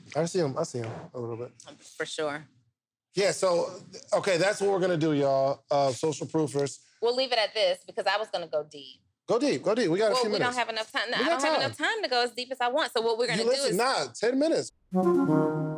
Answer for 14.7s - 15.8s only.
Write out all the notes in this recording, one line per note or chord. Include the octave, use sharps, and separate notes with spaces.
F#3
F4
C#4
D#3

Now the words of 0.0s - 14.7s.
I see him. I see him a little bit. For sure. Yeah. So okay, that's what we're gonna do, y'all. Uh, social proofers. We'll leave it at this because I was going to go deep. Go deep. Go deep. We got a Well, few we minutes. don't have enough time. No, We I don't have enough time to go as deep as I want. So what we're gonna you do listen, is nah, 10 minutes.